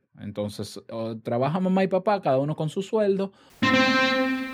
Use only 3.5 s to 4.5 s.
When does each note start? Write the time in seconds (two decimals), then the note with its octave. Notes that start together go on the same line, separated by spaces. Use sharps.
3.63 C4
3.74 C4